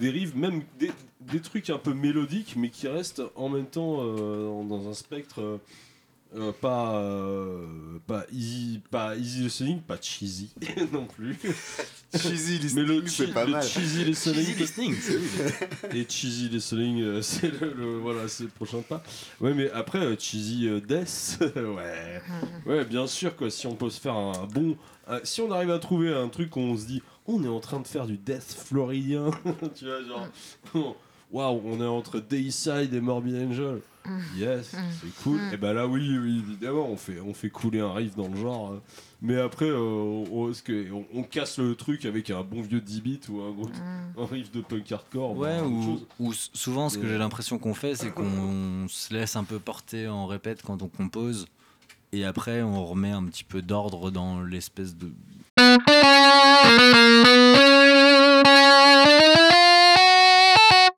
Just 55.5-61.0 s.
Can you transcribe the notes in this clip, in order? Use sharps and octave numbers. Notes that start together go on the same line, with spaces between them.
B3
D4
C#4
A#3
B3
A#3
B3
C#4
C#4
D4
D#4
E4
F4
F#4
A4
F#4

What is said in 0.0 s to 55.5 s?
même des, trucs un peu mélodiques, mais qui restent en même temps euh, dans, dans un spectre. Euh, pas, euh, pas easy, pas easy listening, pas cheesy non plus. Cheesy Mais le, listening, c'est pas le mal. cheesy listening, Easy listening, c'est oui. et cheesy listening, euh, c'est le, le- voilà, c'est le prochain pas. Ouais, mais après euh, cheesy euh, death, ouais, ouais, bien sûr quoi. Si on peut se faire un bon, euh, si on arrive à trouver un truc où on se dit, on est en train de faire du death floridien, tu vois, genre, waouh, on est entre Dayside et Morbid Angel. Yes, c'est cool. Et ben là, oui, oui, évidemment, on fait, on fait couler un riff dans le genre. euh. Mais après, euh, on, on- on casse le truc avec un bon vieux 10 bits ou un, gros, un riff de punk hardcore. Ouais, ou, souvent ce que j'ai l'impression qu'on fait, c'est qu'on se laisse un peu porter en répète quand on compose, et après on remet un petit peu d'ordre dans l'espèce de.